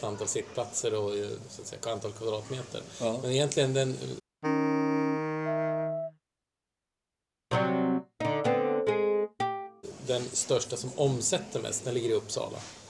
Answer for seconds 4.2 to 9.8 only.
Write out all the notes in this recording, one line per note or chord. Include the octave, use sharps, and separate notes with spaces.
D#3 C#4
E5
C3 F#3 G3
D3 D#4
D3 B3 C4
G#3 G#4
G4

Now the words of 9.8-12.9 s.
den största som omsätter mest, den ligger i Uppsala.